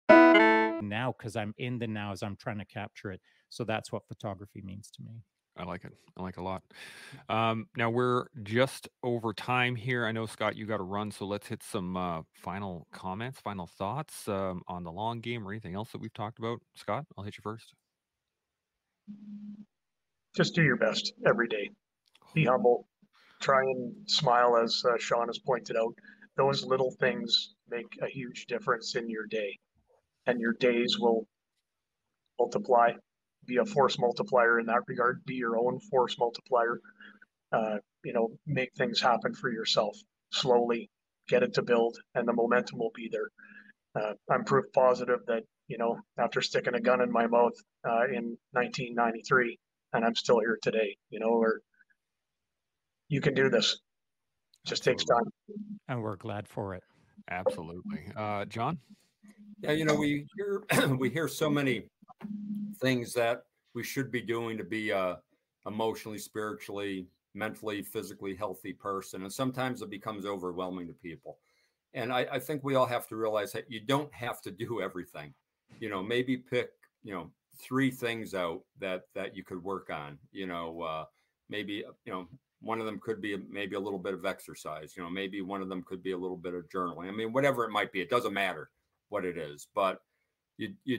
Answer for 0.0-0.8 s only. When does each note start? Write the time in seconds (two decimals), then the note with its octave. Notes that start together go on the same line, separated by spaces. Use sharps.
0.09 B3 E4
0.34 G#3
0.39 A3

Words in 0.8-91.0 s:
now because I'm in the now as I'm trying to capture it. So that's what photography means to me. I like it. I like it a lot. Um, now we're just over time here. I know Scott, you got to run, so let's hit some uh, final comments, final thoughts um, on the long game or anything else that we've talked about. Scott, I'll hit you first. Just do your best every day. Be humble. Try and smile, as uh, Shaun has pointed out. Those little things make a huge difference in your day, and your days will multiply be a force multiplier in that regard. Be your own force multiplier. Uh, you know, make things happen for yourself slowly. Get it to build, and the momentum will be there. Uh, I'm proof positive that you know after sticking a gun in my mouth uh, in 1993, and I'm still here today. You know, or you can do this. Just Absolutely. takes time, and we're glad for it. Absolutely, uh, John. Yeah, you know, we hear we hear so many things that we should be doing to be a emotionally, spiritually, mentally, physically healthy person. And sometimes it becomes overwhelming to people. And I, I, think we all have to realize that you don't have to do everything. You know, maybe pick, you know, three things out that that you could work on. You know, uh, maybe you know one of them could be maybe a little bit of exercise. You know, maybe one of them could be a little bit of journaling. I mean, whatever it might be, it doesn't matter what it is. But you you